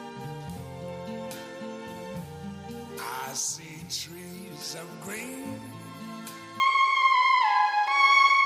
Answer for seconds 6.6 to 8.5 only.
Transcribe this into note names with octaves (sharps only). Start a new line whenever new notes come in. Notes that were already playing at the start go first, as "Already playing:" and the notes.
Already playing: C#6
C6
G#5
C#6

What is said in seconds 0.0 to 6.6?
I see trees of green,